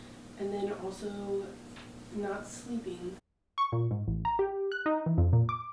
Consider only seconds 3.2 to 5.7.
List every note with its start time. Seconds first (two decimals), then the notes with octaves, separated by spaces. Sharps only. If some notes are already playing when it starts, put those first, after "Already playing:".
3.58 C#6
3.72 A#2
3.91 G#2
4.08 A1
4.25 A#5
4.39 G4
4.72 F#6
4.86 D#4
5.06 E3
5.18 F2
5.33 A#2
5.49 D6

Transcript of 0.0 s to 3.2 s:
And then also not sleeping.